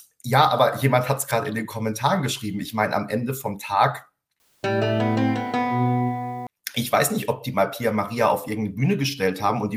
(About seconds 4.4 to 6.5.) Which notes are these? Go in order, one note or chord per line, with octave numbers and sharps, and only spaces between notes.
A2 G3
A3
B3
C4
B3
B3
B2